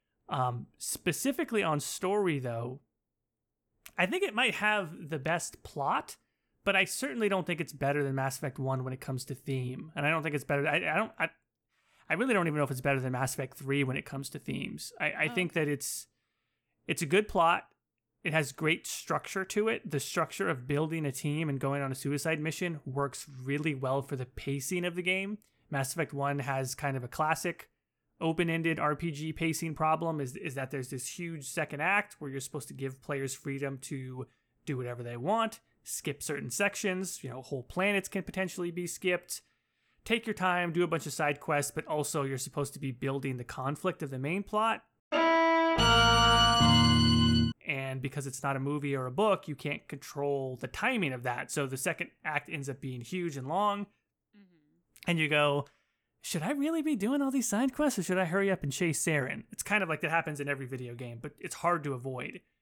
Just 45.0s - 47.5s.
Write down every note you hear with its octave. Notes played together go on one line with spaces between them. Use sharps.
E4
A1 A#3 A#4 F#6
F2 A#2 D#3 C6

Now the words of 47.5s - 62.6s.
And because it's not a movie or a book, you can't control the timing of that. So the second act ends up being huge and long. Mm-hmm. And you go, should I really be doing all these side quests or should I hurry up and chase Saren? It's kind of like that happens in every video game, but it's hard to avoid.